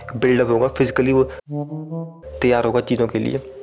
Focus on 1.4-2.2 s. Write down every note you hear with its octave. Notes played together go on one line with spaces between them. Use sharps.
D3
D#3
E3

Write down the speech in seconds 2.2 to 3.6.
तैयार होगा चीज़ों के लिए।